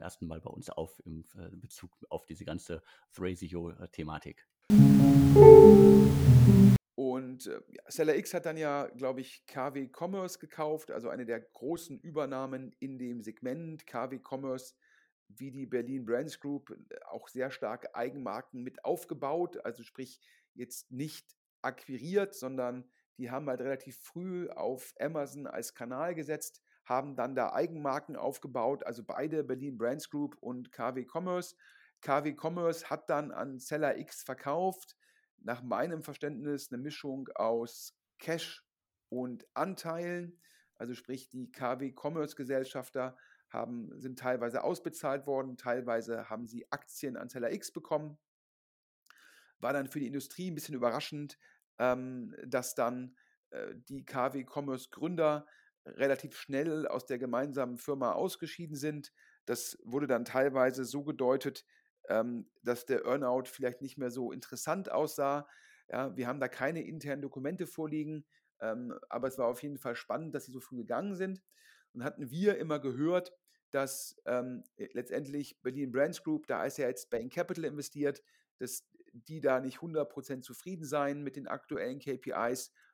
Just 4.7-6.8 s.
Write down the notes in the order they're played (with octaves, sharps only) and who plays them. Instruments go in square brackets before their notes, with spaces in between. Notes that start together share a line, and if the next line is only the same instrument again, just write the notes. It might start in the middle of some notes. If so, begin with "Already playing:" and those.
Already playing: [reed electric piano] G#3
C#3
C#3
E2
G#4
C#3 G4 A4
G#3
C#3
E2
B2
G3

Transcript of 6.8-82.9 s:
Und äh, Seller X hat dann ja, glaube ich, KW Commerce gekauft, also eine der großen Übernahmen in dem Segment. KW Commerce, wie die Berlin Brands Group, äh, auch sehr stark Eigenmarken mit aufgebaut, also sprich jetzt nicht akquiriert, sondern die haben halt relativ früh auf Amazon als Kanal gesetzt, haben dann da Eigenmarken aufgebaut, also beide Berlin Brands Group und KW Commerce. KW Commerce hat dann an Seller X verkauft. Nach meinem Verständnis eine Mischung aus Cash und Anteilen. Also sprich, die KW Commerce Gesellschafter sind teilweise ausbezahlt worden, teilweise haben sie Aktien an Seller X bekommen. War dann für die Industrie ein bisschen überraschend, ähm, dass dann äh, die KW Commerce Gründer relativ schnell aus der gemeinsamen Firma ausgeschieden sind. Das wurde dann teilweise so gedeutet, ähm, dass der Earnout vielleicht nicht mehr so interessant aussah. Ja, wir haben da keine internen Dokumente vorliegen, ähm, aber es war auf jeden Fall spannend, dass sie so früh gegangen sind. Und hatten wir immer gehört, dass ähm, letztendlich Berlin Brands Group, da ist ja jetzt Bain Capital investiert, dass die da nicht 100% zufrieden seien mit den aktuellen KPIs